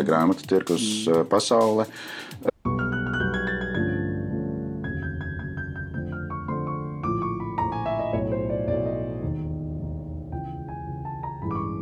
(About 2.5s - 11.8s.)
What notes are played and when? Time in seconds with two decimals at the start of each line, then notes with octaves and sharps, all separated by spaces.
2.65 B1 B2 G3 B3 C#6
2.79 F6
2.92 F#6
3.06 F6
3.13 F#6
3.20 B1 B2 G3 B3 G6
3.34 G#6
3.47 A6
3.61 G#6
3.75 G2 D3 F3 A3 C#4 G#6
4.29 G2 D3 F3 A3 C#4
4.84 F1 D#2 C#3 F#3 G#6
5.02 G6
5.21 G#6
5.39 F1 D#2 C#3 F#3 G#6
5.57 G6
5.76 G6
5.94 F2 D3 F3 A3 C4 G6
6.12 F6
6.30 C#6
6.48 F2 D3 F3 A3 C4 C6
6.67 C#6
7.03 A#1 A2 F3 D6
7.22 C#6
7.40 B5
7.58 A#1 A2 F3 A#5
7.72 G#5
7.86 E5
7.99 D#5
8.13 B1 A2 F#3 C#5
8.32 C5
8.50 D5
8.68 B1 A2 F#3 D5
8.86 D#5
9.23 E1 D#2 D#3
9.77 E1 D#2 D#3
10.32 C#2 C#3 E3 G5
10.68 G#5
10.86 C#2 C#3 E3
11.05 A5
11.23 A#5
11.42 A1 G2 E3 G#3 B5
11.51 D6
11.55 C#6